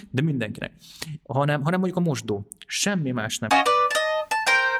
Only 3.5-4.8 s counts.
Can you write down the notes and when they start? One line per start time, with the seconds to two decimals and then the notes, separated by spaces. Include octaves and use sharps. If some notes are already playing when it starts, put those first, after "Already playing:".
3.51 C#4 F4 F#4 D#5
3.66 B4 D5
3.91 D#5 A5
4.31 A5
4.47 A#4 C5 G5